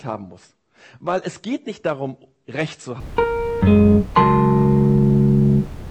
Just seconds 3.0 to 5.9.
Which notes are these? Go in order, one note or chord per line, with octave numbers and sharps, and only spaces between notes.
A#4
F#2 G#3
C#2 F#3 A#4 A5 C6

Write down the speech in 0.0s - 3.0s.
haben muss. Weil es geht nicht darum, Recht zu